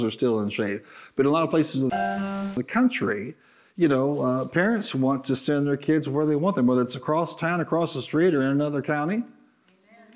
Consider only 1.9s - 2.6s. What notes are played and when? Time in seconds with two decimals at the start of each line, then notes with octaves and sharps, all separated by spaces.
1.91 G3 F5
2.18 G3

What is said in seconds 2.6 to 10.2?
the country, you know, uh, parents want to send their kids where they want them, whether it's across town, across the street, or in another county